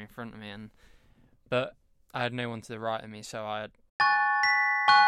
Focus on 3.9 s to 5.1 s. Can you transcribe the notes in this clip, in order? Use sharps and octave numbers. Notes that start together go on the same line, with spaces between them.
G#5 C#6 F#6 A6
B6
G#5 C#6 F#6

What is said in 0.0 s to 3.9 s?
in front of me. And but I had no one to the right of me, so I had